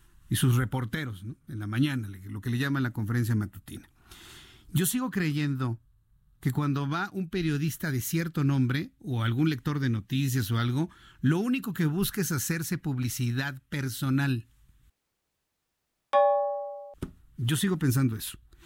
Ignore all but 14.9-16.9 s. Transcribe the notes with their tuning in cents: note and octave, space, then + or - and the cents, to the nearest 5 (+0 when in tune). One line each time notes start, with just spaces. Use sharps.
D5 -35 G#5 -45 C#6 +0